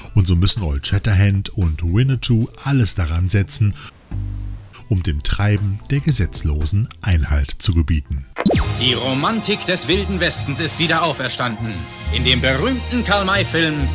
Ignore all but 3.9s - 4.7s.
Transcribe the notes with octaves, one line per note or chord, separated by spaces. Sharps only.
G1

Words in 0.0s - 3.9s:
und so müssen Old Shatterhand und Winnetou alles daran setzen,